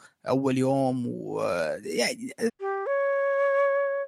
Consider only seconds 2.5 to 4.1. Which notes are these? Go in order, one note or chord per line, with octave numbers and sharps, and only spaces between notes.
G4
C#5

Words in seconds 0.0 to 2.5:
أول يوم ويعني